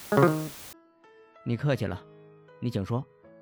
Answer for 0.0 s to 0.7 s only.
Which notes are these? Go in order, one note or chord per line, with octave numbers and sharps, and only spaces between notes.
G#3
C#3
F3
D#3